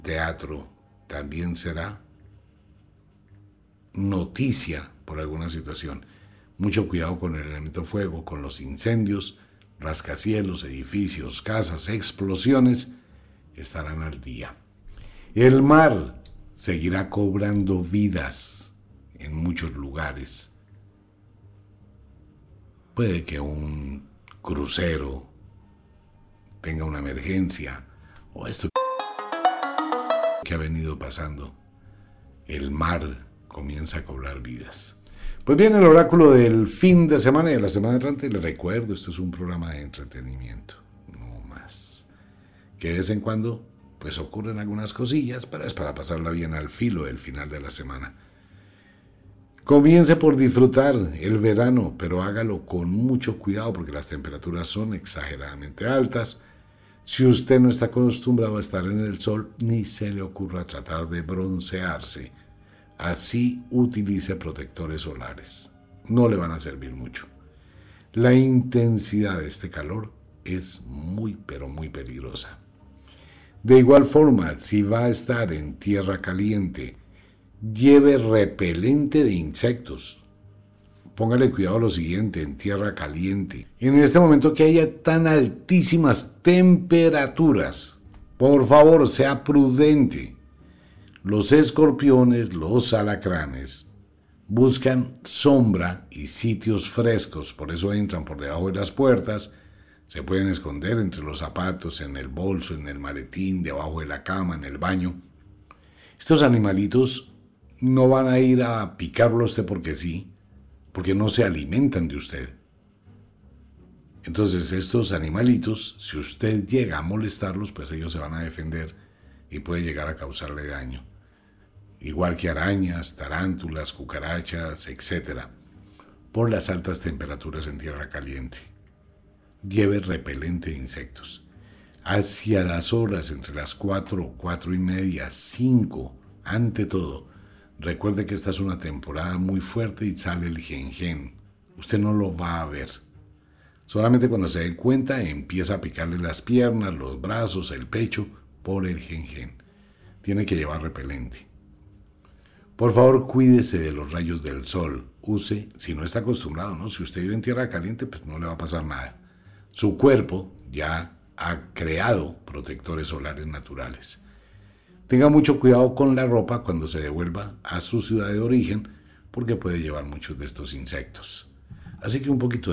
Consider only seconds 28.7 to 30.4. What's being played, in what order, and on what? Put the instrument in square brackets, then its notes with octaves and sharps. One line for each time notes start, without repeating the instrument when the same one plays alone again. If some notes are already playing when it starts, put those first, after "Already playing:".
[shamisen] C5
G#4
G#3
E4
F#5
C#4
D#4
B3
E5
E5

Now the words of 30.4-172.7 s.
que ha venido pasando, el mar comienza a cobrar vidas. Pues bien, el oráculo del fin de semana y de la semana entrante, le recuerdo, esto es un programa de entretenimiento, no más. Que de vez en cuando, pues ocurren algunas cosillas, pero es para pasarla bien al filo del final de la semana. Comience por disfrutar el verano, pero hágalo con mucho cuidado porque las temperaturas son exageradamente altas si usted no está acostumbrado a estar en el sol, ni se le ocurra tratar de broncearse. Así utilice protectores solares. No le van a servir mucho. La intensidad de este calor es muy, pero muy peligrosa. De igual forma, si va a estar en tierra caliente, lleve repelente de insectos, póngale cuidado a lo siguiente, en tierra caliente. En este momento que haya tan altísimas temperaturas, por favor, sea prudente. Los escorpiones, los alacranes, buscan sombra y sitios frescos, por eso entran por debajo de las puertas, se pueden esconder entre los zapatos, en el bolso, en el maletín, debajo de la cama, en el baño. Estos animalitos no van a ir a picarlo usted porque sí, porque no se alimentan de usted. Entonces estos animalitos, si usted llega a molestarlos, pues ellos se van a defender y puede llegar a causarle daño. Igual que arañas, tarántulas, cucarachas, etc. Por las altas temperaturas en tierra caliente. Lleve repelente de insectos. Hacia las horas entre las 4, 4 y media, 5, ante todo, Recuerde que esta es una temporada muy fuerte y sale el gen Usted no lo va a ver. Solamente cuando se dé cuenta empieza a picarle las piernas, los brazos, el pecho por el gen Tiene que llevar repelente. Por favor, cuídese de los rayos del sol. Use, si no está acostumbrado, ¿no? Si usted vive en tierra caliente, pues no le va a pasar nada. Su cuerpo ya ha creado protectores solares naturales. Tenga mucho cuidado con la ropa cuando se devuelva a su ciudad de origen porque puede llevar muchos de estos insectos. Así que un poquito